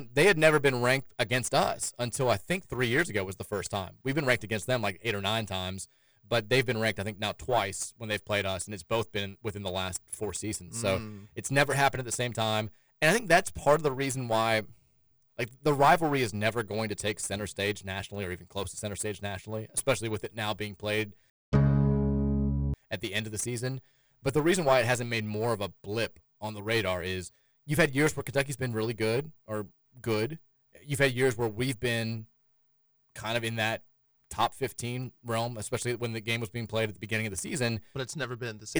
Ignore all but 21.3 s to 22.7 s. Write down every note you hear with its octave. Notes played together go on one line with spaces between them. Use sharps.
C#2 C#3 G#3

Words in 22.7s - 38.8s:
at the end of the season. But the reason why it hasn't made more of a blip on the radar is you've had years where Kentucky's been really good or good. You've had years where we've been kind of in that top 15 realm, especially when the game was being played at the beginning of the season. But it's never been the same.